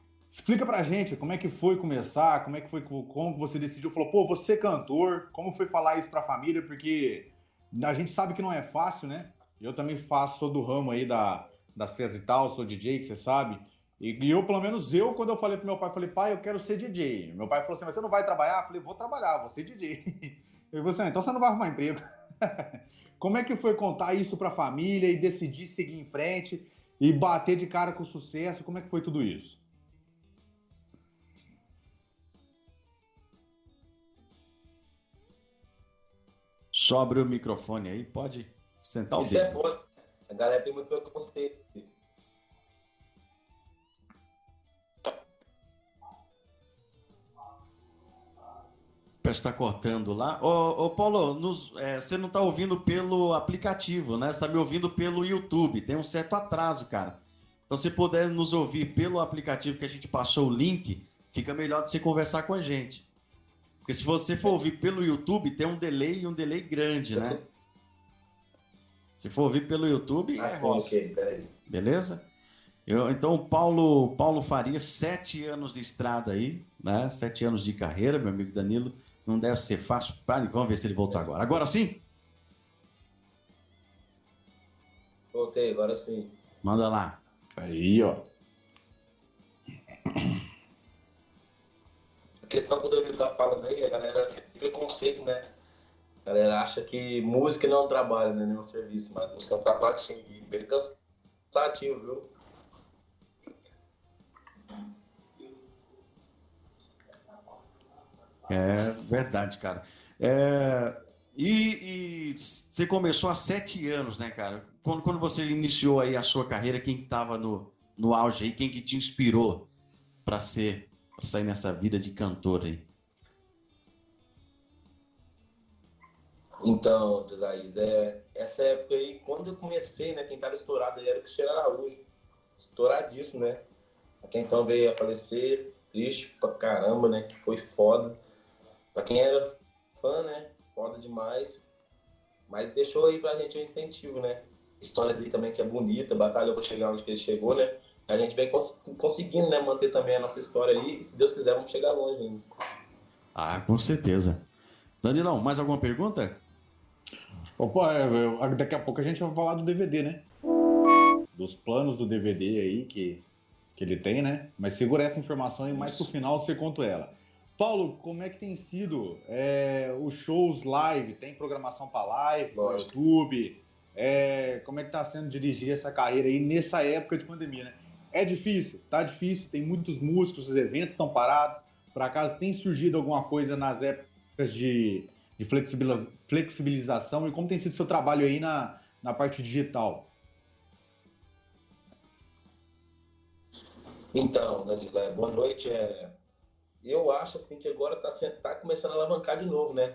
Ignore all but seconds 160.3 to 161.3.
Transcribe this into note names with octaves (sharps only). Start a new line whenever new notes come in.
B3 D4 E4
C#6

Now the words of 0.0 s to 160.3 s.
Explica pra gente como é que foi começar, como é que foi, como você decidiu, falou, pô, você cantor, como foi falar isso pra família, porque a gente sabe que não é fácil, né? Eu também faço, sou do ramo aí da, das festas e tal, sou DJ, que você sabe. E, e, eu, pelo menos eu, quando eu falei pro meu pai, falei, pai, eu quero ser DJ. Meu pai falou assim, mas você não vai trabalhar? Eu falei, vou trabalhar, vou ser DJ. Ele falou assim, ah, então você não vai arrumar emprego. como é que foi contar isso pra família e decidir seguir em frente e bater de cara com sucesso? Como é que foi tudo isso? Sobre o microfone aí, pode sentar o dedo. É A galera tem muito preconceito. Parece que está cortando lá. Ô, ô Paulo, nos, é, você não está ouvindo pelo aplicativo, né? Você está me ouvindo pelo YouTube. Tem um certo atraso, cara. Então, se puder nos ouvir pelo aplicativo que a gente passou o link, fica melhor de você conversar com a gente. Porque se você for ouvir pelo YouTube, tem um delay e um delay grande, né? Se for ouvir pelo YouTube, ah, é sim, okay, peraí. Beleza? Eu, então, Paulo, Paulo Faria, sete anos de estrada aí, né? Sete anos de carreira, meu amigo Danilo. Não deve ser fácil. Pra... Vamos ver se ele voltou agora. Agora sim? Voltei, agora sim. Manda lá. Aí, ó. A questão que o Danilo tá falando aí, a galera preconceito, né? A galera acha que música não é um trabalho, né? Não é um serviço, mas música é um trabalho sim, e bem cansativo, viu? É verdade, cara. É, e, e você começou há sete anos, né, cara? Quando, quando você iniciou aí a sua carreira, quem estava no, no auge aí, quem que te inspirou para ser, para sair nessa vida de cantor aí? Então, Zé Laís, é, essa época aí, quando eu comecei, né, quem tava estourado aí era o Cristiano Araújo. Estouradíssimo, né? Até então veio a falecer, triste pra caramba, né? Foi foda. Pra quem era fã, né? Foda demais. Mas deixou aí pra gente um incentivo, né? História dele também que é bonita, batalhou pra chegar onde ele chegou, né? A gente vem cons conseguindo, né, manter também a nossa história aí. E se Deus quiser, vamos chegar longe ainda. Ah, com certeza. Danilão, mais alguma pergunta? Opa, é, daqui a pouco a gente vai falar do DVD, né?